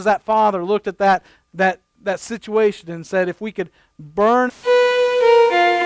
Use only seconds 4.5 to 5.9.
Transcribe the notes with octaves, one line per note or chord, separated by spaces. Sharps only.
B4
A#4
F4